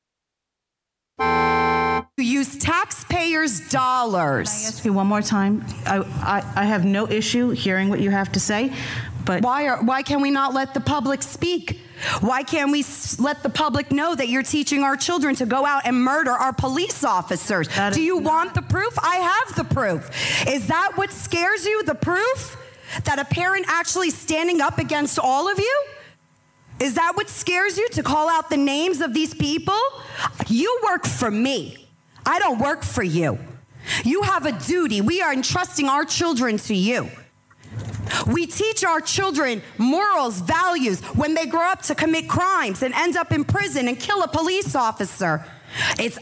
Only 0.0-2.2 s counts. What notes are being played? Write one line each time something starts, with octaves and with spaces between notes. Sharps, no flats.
E2 A4 G5 C6